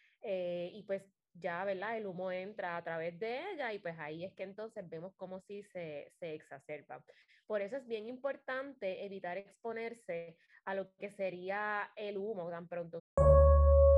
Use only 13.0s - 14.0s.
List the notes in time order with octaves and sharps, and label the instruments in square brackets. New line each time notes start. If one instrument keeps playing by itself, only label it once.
[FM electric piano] D2 C#5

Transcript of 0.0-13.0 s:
Eh, y pues ya, ¿verdad? El humo entra a través de ella y pues ahí es que entonces vemos cómo sí se, se exacerba. Por eso es bien importante evitar exponerse a lo que sería el humo, tan pronto